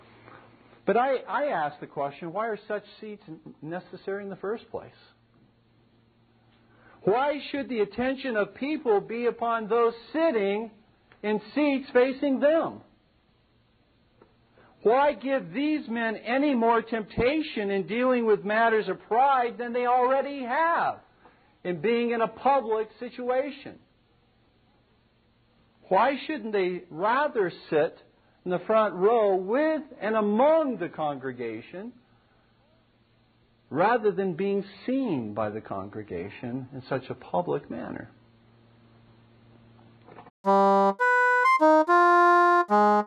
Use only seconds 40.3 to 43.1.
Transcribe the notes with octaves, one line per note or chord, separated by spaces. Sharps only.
G3
B4
C6
D#4
F4
G#3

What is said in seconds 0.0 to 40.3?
But I, I ask the question why are such seats necessary in the first place? Why should the attention of people be upon those sitting in seats facing them? Why give these men any more temptation in dealing with matters of pride than they already have in being in a public situation? Why shouldn't they rather sit in the front row with and among the congregation rather than being seen by the congregation in such a public manner?